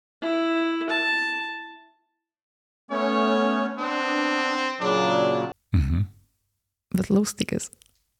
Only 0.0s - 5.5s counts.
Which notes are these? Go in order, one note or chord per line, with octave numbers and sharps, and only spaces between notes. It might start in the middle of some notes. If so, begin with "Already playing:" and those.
E4
A5
A3 B3 C#4 C#5
B3 C4 D4
A#2 C#3 F#3 D4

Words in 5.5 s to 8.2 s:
Mhm. Was Lustiges.